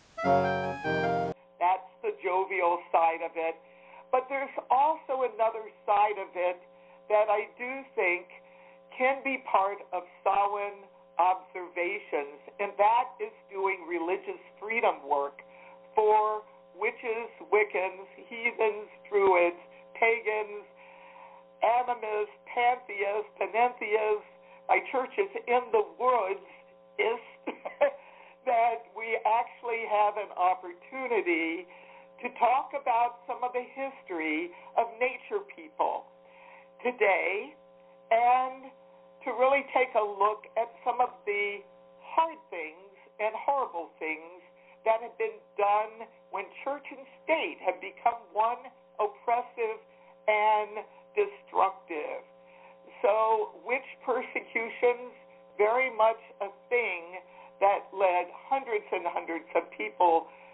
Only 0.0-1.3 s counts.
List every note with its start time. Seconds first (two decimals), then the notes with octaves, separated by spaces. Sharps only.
0.18 E5
0.24 F#2 C#3 F#3 F5
0.44 G5
0.63 G#5
0.84 F2 C3 D#3 G5
1.03 F5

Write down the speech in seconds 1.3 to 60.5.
that's the jovial side of it. But there's also another side of it that I do think can be part of Samhain observations, and that is doing religious freedom work for witches, Wiccans, heathens, druids, pagans, animists, pantheists, panentheists, by churches in the woods is that we actually have an opportunity to talk about some of the history of nature people today and to really take a look at some of the hard things and horrible things that have been done when church and state have become one oppressive and destructive. So witch persecutions, very much a thing that led hundreds and hundreds of people